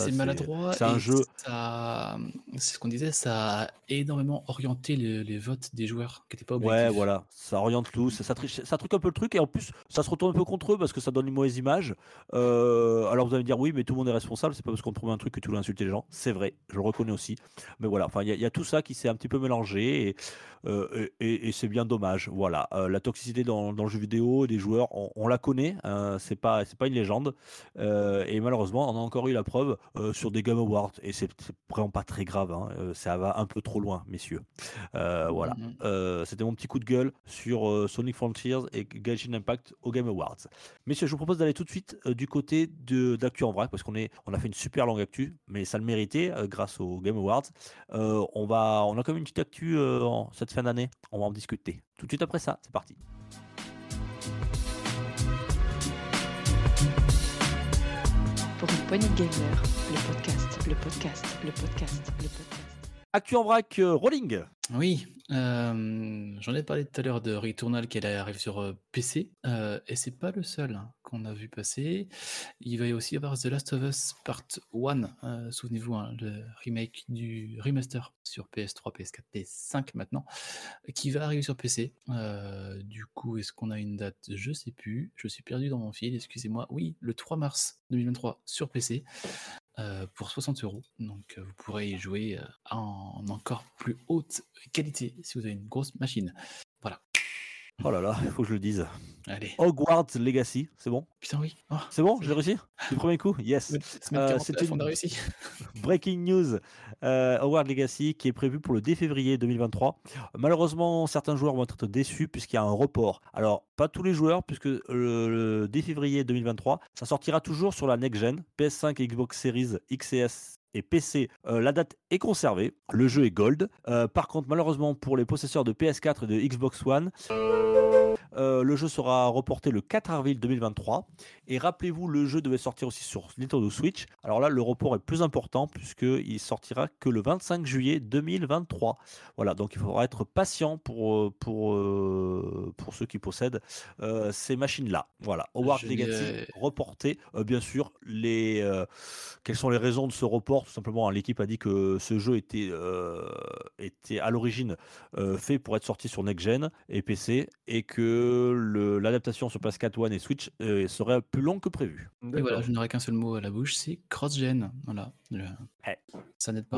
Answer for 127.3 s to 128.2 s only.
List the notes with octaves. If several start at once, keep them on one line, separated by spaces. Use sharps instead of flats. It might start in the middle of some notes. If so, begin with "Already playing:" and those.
Already playing: A2 A3
A#4
C5
C5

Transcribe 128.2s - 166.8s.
euh, le jeu sera reporté le 4 avril 2023. Et rappelez-vous, le jeu devait sortir aussi sur Nintendo Switch. Alors là, le report est plus important puisqu'il sortira que le 25 juillet 2023. Voilà, donc il faudra être patient pour, pour, pour ceux qui possèdent ces machines-là. Voilà, Hogwarts Je Legacy reporté. Bien sûr, les, quelles sont les raisons de ce report? Tout simplement, hein, l'équipe a dit que ce jeu était, euh, était à l'origine euh, fait pour être sorti sur Next Gen et PC et que l'adaptation sur PS4 One et Switch euh, serait plus longue que prévu. Et voilà, je n'aurai qu'un seul mot à la bouche, c'est cross-gen. Voilà. Je- Eh. Ça n'aide pas.